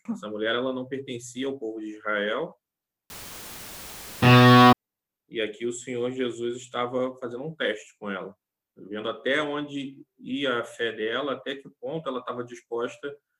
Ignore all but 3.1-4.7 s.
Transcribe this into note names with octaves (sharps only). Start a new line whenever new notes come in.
B2